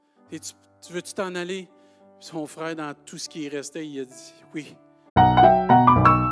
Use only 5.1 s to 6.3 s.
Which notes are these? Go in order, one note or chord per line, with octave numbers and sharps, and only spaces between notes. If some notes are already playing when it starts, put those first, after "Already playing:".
B1 F#5 A#5
F#5
F#3 E5 G5
B2 F#5 A#5
B5 D6
B1
C#6 E6